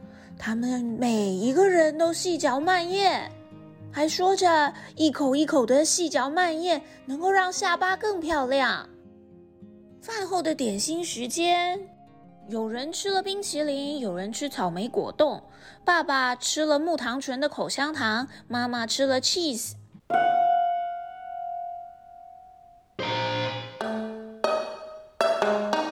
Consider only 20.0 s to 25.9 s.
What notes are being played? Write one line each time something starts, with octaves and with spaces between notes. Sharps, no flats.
F5 F#5
C5 A#5
A3
D#5
E5
G#3
D#4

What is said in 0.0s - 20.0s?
他们每一个人都细嚼慢咽，还说着一口一口的细嚼慢咽能够让下巴更漂亮。饭后的点心时间，有人吃了冰淇淋，有人吃草莓果冻。爸爸吃了木糖醇的口香糖，妈妈吃了 cheese，